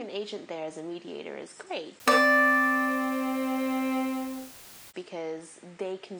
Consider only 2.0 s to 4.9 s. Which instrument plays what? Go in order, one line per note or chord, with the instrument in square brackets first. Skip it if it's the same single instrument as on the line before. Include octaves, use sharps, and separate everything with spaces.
[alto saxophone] C4 [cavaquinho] D5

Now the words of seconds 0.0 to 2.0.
an agent there as a mediator is great